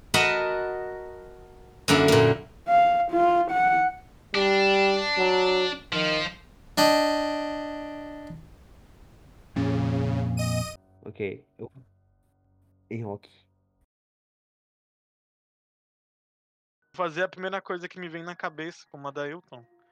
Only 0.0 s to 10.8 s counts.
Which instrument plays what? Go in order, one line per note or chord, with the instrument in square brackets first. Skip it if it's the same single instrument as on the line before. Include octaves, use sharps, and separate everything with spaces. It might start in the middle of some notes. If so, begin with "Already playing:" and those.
[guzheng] F#4 A#4 D#5 F#5 A5 B5
F#2 D3 A#3 E4
A#2 A#3
[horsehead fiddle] F5
F4
F#5
[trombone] G3 [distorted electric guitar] D4
[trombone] F#3
[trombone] D#3 [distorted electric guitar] F3
[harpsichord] D4 D#5 G5
[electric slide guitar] F2 A#2 [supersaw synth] C#3
[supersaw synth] D#5 D#7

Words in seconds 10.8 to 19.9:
Ok. Eu... Em rock. Vou fazer a primeira coisa que me vem na cabeça, como a da Hilton.